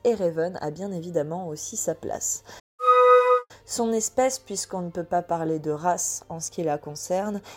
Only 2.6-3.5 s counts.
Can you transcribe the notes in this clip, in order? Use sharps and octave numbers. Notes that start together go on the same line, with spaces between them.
B4 D#6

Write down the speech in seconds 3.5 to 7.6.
Son espèce, puisqu'on ne peut pas parler de race en ce qui la concerne,